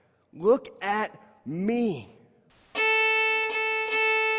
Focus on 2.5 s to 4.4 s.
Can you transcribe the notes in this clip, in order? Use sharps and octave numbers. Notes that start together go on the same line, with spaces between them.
A4
A4
A4